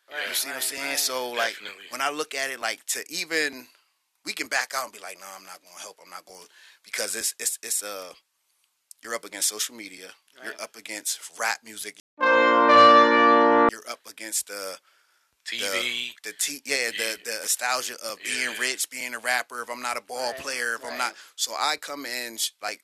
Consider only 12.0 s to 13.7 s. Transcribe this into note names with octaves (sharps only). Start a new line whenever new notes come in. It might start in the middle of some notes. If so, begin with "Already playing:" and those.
A#3 D4 F4 C5
D5